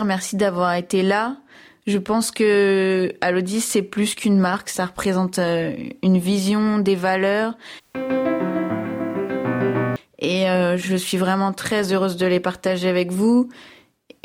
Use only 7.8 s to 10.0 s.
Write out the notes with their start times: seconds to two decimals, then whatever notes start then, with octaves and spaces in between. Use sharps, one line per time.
7.95 C4
8.10 C4
8.25 E4
8.40 F#3
8.55 E4
8.70 A2
8.85 C4
9.00 E4
9.15 G3
9.30 C4
9.45 B2
9.60 G3
9.75 B2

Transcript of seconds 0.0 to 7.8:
Merci d'avoir été là. Je pense que Alodis c'est plus qu'une marque, ça représente euh, une vision, des valeurs